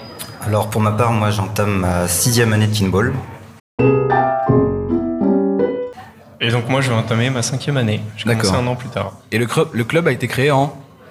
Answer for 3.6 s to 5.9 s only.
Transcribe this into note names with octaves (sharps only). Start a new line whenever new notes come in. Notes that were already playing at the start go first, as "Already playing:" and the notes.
C2 A#3 G4 G#4 B4 E7
E5 F5 G5 D6 A6
F#1 G#4 C6
B3 E4
G3 C#4
B4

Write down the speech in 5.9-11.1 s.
Et donc, moi, je vais entamer ma cinquième année. J'ai commencé un an plus tard. Et le, club, le club a été créé en?